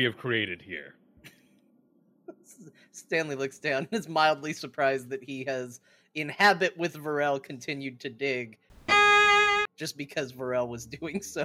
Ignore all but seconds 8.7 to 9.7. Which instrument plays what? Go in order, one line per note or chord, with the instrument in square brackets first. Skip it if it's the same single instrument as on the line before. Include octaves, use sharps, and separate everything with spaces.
[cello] G#4